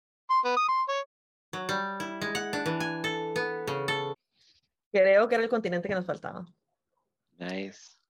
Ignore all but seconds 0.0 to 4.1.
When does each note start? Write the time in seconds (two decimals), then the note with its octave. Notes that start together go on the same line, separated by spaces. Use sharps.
0.30 C6
0.45 B3
0.57 D#6
0.68 C6
0.89 C#5
1.53 F#3
1.69 G3
2.00 E4
2.22 G#3
2.35 F#5
2.53 D4
2.66 E3
2.80 G#5
3.04 A4
3.36 B3
3.67 C#3
3.88 A4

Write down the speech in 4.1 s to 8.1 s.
Creo que era el continente que nos faltaba. Nice.